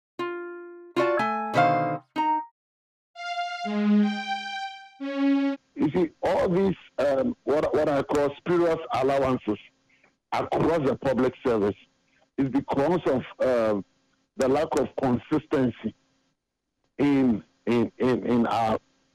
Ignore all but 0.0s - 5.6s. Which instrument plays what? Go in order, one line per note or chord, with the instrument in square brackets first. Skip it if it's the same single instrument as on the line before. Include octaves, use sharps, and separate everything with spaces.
[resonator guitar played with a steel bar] F4
F4 F#4 D5 A5
A3 G#5
B2 D3 D#3 C5 F5
D#4 A#5
[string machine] F5
G#3
G5
C#4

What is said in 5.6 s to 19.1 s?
you see, all these, um, what, what I call spurious allowances across the public service is because of uh, the lack of consistency in, in, in, in our